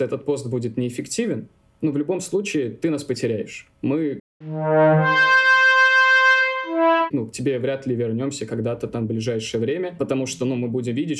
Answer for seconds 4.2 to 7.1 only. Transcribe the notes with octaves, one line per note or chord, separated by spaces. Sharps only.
D#3
C5
E4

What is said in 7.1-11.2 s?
ну, к тебе вряд ли вернемся когда-то там в ближайшее время, потому что, ну, мы будем видеть,